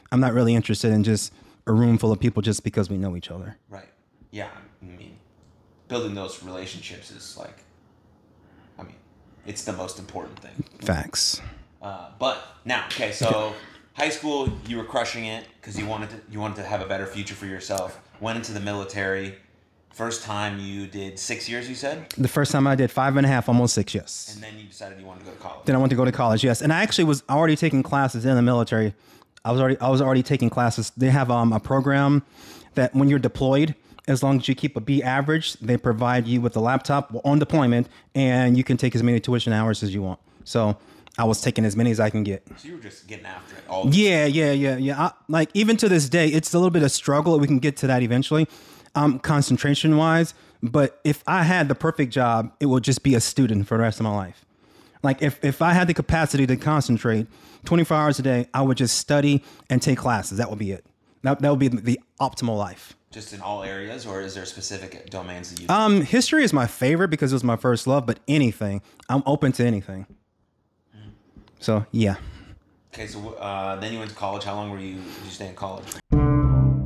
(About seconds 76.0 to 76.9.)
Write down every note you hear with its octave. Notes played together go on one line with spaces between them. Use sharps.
C2 D3
C2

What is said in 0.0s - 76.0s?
I'm not really interested in just a room full of people just because we know each other. Right. Yeah. I mean, building those relationships is like, I mean, it's the most important thing. Facts. Uh, but now, okay, so high school, you were crushing it because you wanted to you wanted to have a better future for yourself. Went into the military. First time you did six years, you said, The first time I did five and a half, almost six, yes. and then you decided you wanted to go to college. Then I went to go to college, yes. And I actually was already taking classes in the military. I was already I was already taking classes. They have um, a program that when you're deployed, as long as you keep a B average, they provide you with a laptop on deployment, and you can take as many tuition hours as you want. So I was taking as many as I can get. So you were just getting after it. All Yeah, yeah, yeah, yeah. I, like even to this day, it's a little bit of struggle. We can get to that eventually, um, concentration wise. But if I had the perfect job, it would just be a student for the rest of my life. Like if if I had the capacity to concentrate 24 hours a day, I would just study and take classes. That would be it. That that would be the optimal life. just in all areas, or is there specific domains that you? Um, history is my favorite because it was my first love. But anything, I'm open to anything. So yeah. okay, so uh, then you went to college. How long were you? Did you stay in college?